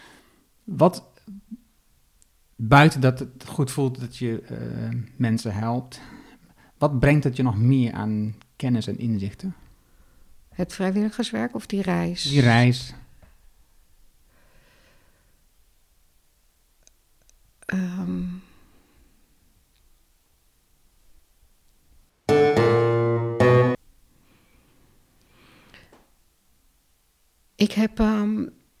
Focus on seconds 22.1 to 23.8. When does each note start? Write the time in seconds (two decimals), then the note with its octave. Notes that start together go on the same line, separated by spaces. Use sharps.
22.29 D3
22.57 A#2
23.40 B2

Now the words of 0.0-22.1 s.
Wat, buiten dat het goed voelt dat je eh, mensen helpt, wat brengt het je nog meer aan kennis en inzichten? Het vrijwilligerswerk of die reis? Die reis, Ehm,